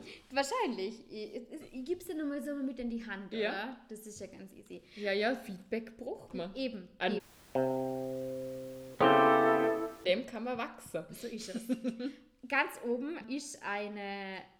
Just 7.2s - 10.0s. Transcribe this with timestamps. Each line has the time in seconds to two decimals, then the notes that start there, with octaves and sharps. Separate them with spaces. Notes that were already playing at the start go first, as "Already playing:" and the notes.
7.55 C3
9.01 C#3 B3 C4 E4 G4 A4 C5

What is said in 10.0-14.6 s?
dem kann man wachsen. So ist es. Ganz oben ist eine,